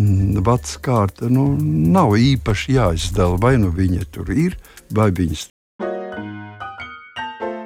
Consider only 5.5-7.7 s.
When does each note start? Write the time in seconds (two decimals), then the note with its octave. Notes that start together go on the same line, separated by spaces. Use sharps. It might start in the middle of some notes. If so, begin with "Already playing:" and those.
5.79 G3 A#3 F4 F#4 C#5 D#5
6.12 G#2 F#6
6.60 G5 D#6 F#6
6.78 F6 C#7 G7
7.16 A5 G6 A#6 F7
7.40 A3 F4 A4 C5